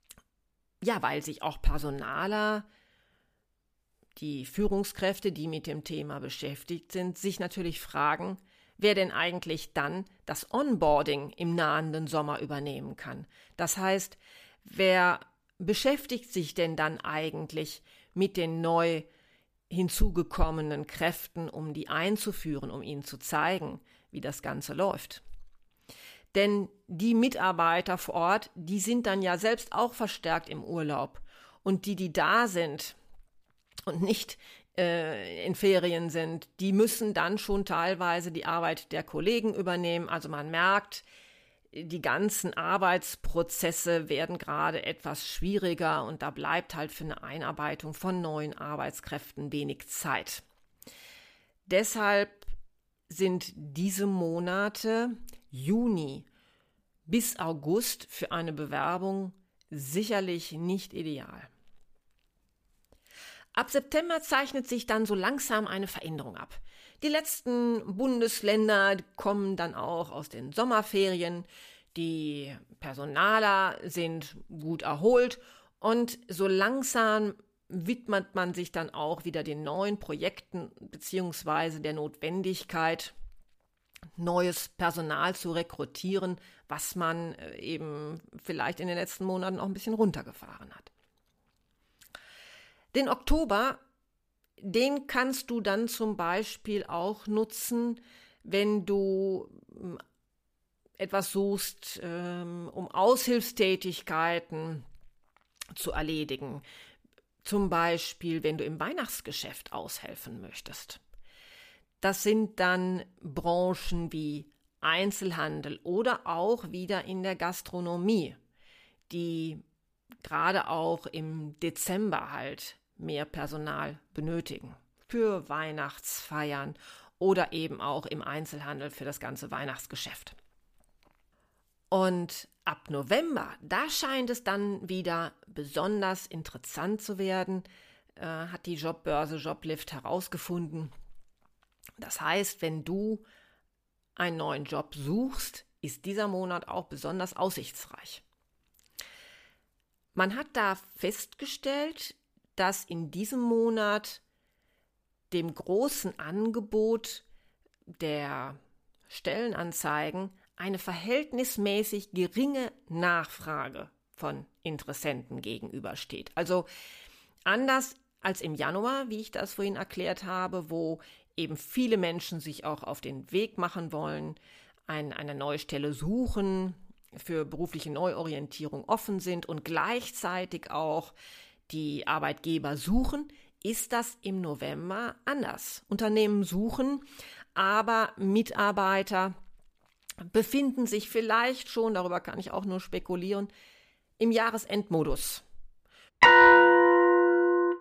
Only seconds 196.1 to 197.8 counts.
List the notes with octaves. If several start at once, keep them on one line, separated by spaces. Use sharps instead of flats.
F4 B4 A#5 B5